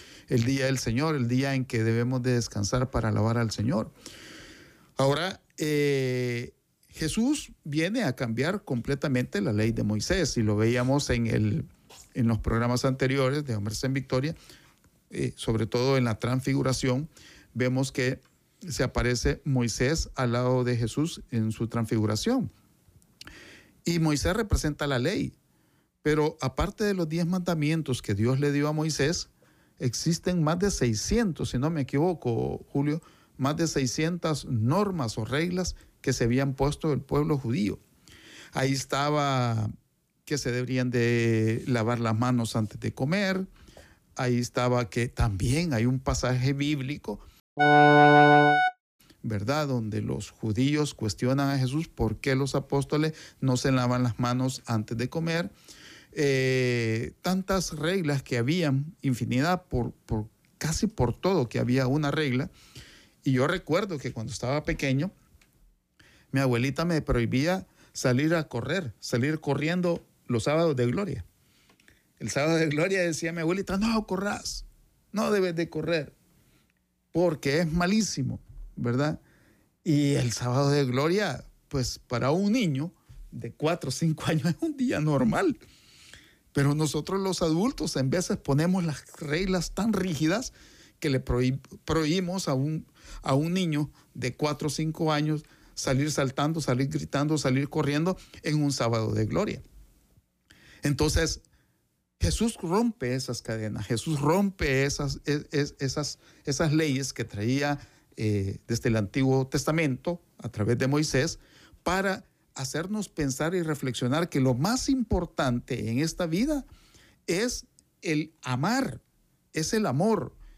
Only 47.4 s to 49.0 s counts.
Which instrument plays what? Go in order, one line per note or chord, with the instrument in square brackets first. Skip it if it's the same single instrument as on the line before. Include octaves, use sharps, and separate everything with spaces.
[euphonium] D3 [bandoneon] F#5